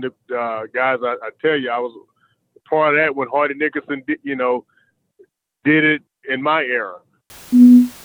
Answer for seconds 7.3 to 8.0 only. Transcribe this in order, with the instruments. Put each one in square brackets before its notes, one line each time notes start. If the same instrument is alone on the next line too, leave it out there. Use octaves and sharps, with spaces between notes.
[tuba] B3